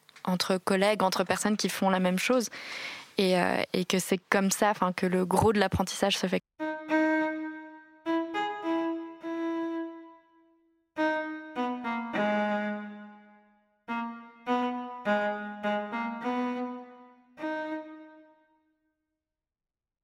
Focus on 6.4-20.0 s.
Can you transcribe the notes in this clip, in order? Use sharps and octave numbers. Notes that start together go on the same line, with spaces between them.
D#4
D#4
E4
G#4
E4
E4
D#4
B3
A#3
G#3
A#3
B3
G#3
G#3
A#3
B3
D#4